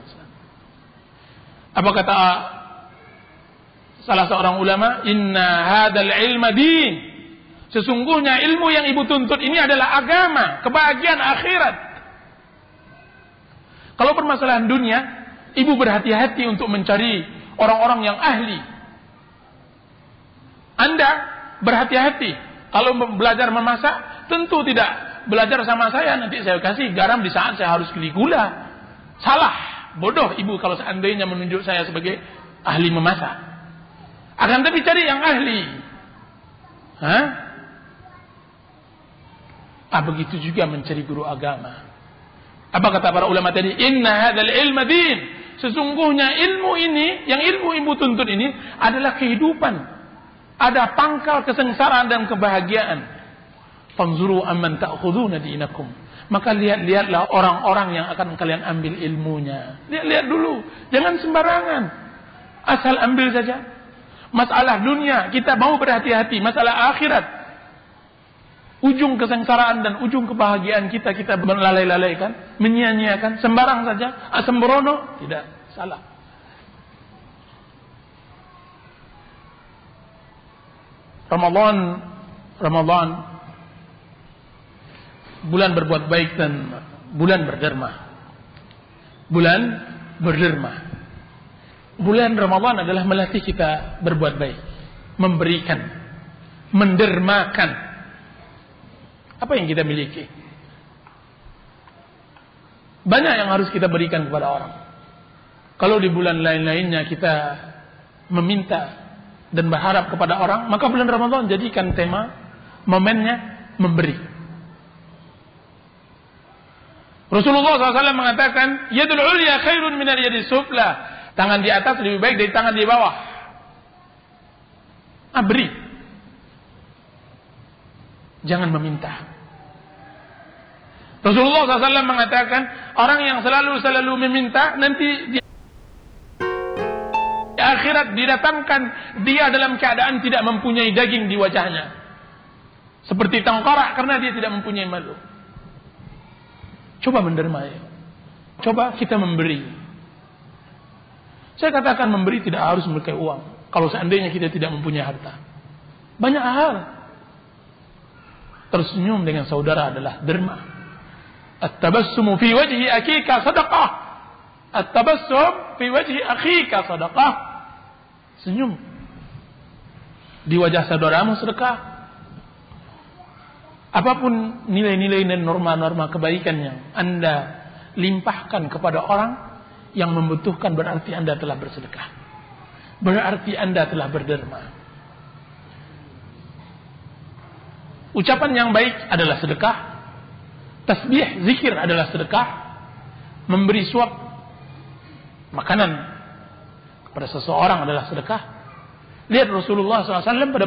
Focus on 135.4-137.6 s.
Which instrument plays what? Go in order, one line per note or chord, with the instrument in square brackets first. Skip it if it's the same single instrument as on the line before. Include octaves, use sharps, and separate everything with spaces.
[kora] F#4 A#4 C5
A3 G#4 D#5
[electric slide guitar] A5